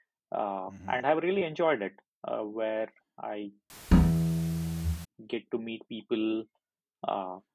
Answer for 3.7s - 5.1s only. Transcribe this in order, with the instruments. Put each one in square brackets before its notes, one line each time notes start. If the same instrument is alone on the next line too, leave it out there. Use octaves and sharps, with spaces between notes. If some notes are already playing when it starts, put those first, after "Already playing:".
[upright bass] E2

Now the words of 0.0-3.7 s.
uh, hmm and I've really enjoyed it, uh, where I